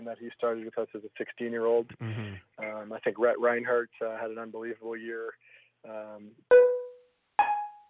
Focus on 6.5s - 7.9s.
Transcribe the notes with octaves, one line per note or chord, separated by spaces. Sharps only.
B4
G#5